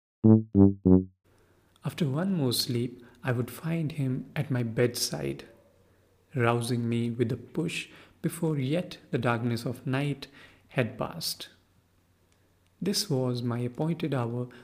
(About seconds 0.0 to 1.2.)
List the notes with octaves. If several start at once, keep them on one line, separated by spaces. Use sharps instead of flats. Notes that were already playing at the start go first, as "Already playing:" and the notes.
A2
G2
F#2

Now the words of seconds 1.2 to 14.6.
After one more sleep, I would find him at my bedside, rousing me with a push before yet the darkness of night had passed. This was my appointed hour